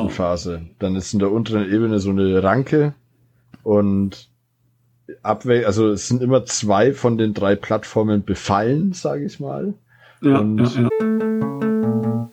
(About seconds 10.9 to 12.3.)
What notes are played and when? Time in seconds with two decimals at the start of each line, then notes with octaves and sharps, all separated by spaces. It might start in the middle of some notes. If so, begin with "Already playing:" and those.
Already playing: A4
11.00 A3
11.20 A3
11.41 C#3
11.62 A3
11.83 A#2
12.03 A#2